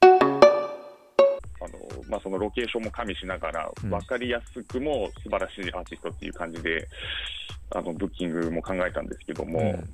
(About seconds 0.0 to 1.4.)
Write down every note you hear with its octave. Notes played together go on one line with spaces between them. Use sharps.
F#4
C#3
D5
C#5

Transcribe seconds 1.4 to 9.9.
あの、まあ、そのロケーションも加味しながら、うん。分かりやすくも素晴らしいアーティストっていう感じで、あのブッキングも考えたんですけども、うん。